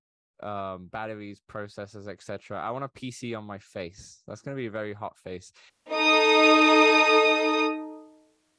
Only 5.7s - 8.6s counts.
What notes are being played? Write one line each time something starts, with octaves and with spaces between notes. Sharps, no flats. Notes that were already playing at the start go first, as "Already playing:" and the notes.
D#4 A4 D#6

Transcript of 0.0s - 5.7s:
um, batteries, processors, etc. I want a PC on my face. That's going to be a very hot face.